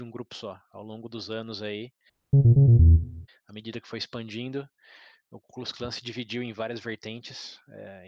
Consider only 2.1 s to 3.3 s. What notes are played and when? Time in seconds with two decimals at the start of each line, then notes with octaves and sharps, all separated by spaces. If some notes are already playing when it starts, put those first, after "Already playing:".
2.33 C#3
2.44 A#2
2.56 C#3
2.67 A#2
2.79 E2